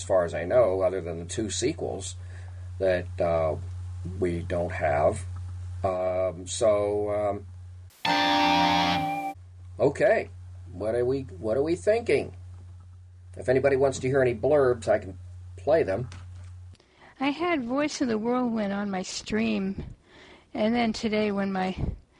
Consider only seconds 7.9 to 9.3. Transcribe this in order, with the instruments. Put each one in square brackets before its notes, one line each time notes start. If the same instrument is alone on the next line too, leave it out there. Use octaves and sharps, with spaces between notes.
[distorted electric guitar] F2 A5 [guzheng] F3 D4 C5 [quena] G5 [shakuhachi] A#5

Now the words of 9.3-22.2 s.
okay, what are we what are we thinking? If anybody wants to hear any blurbs, I can play them. I had Voice of the Whirlwind on my stream, and then today when my